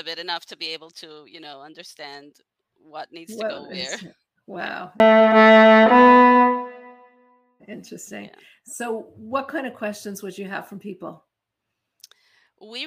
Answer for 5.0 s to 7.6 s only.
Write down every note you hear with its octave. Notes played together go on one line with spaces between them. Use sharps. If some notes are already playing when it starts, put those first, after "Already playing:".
Already playing: A3
A3
B3